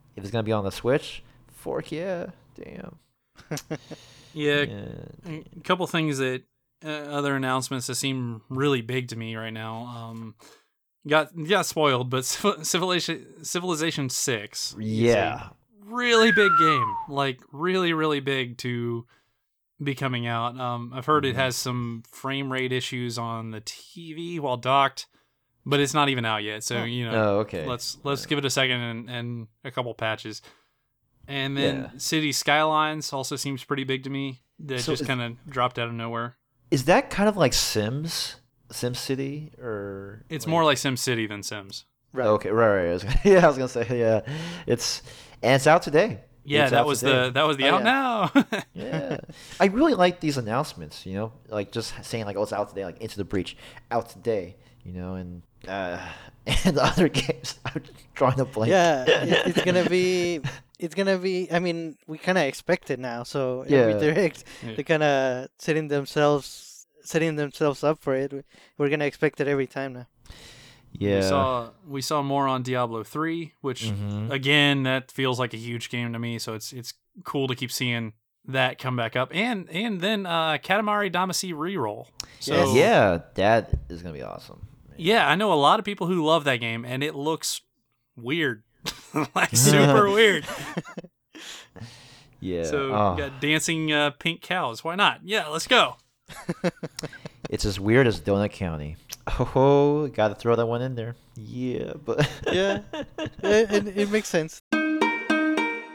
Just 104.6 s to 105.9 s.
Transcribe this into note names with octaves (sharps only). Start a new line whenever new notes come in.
D#4
A#4
D#4
A#4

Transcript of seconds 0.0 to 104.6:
if it's gonna be on the Switch, fork, yeah, damn. Yeah, Yeah. a couple things that uh, other announcements that seem really big to me right now. Um, got got spoiled, but Civilization Civilization Six. Yeah. really big game, like really really big to be coming out. Um, I've heard it Mhm. has some frame rate issues on the TV while docked, but it's not even out yet. So Oh. you know, Oh, okay. let's let's Yeah. give it a second and, and a couple patches. And then Yeah. City Skylines also seems pretty big to me. That So just kind of dropped out of nowhere. Is that kind of like Sims? Sim City or It's more like Sim City than Sims. Right. Okay, right, right. I gonna, yeah, I was gonna say yeah. It's and it's out today. Yeah, that was today. the that was the Oh, out yeah. now. Yeah, I really like these announcements. You know, like just saying like, "Oh, it's out today," like "Into the Breach," out today. You know, and uh, and the other games I'm trying to play. Yeah, it, it's gonna be. It's gonna be. I mean, we kind of expect it now. So Yeah. every direct, Yeah. they're kind of setting themselves, setting themselves up for it. We're gonna expect it every time now. Yeah. We saw we saw more on Diablo three, which Mhm. again that feels like a huge game to me. So it's it's cool to keep seeing that come back up, and and then uh, Katamari Damacy reroll. So Yes. yeah, that is gonna be awesome. yeah, I know a lot of people who love that game, and it looks weird, like super weird. Yeah. So oh, got dancing uh, pink cows. Why not? Yeah, let's go. it's as weird as Donut County. Oh, gotta throw that one in there. Yeah, but Yeah. it, it, it makes sense.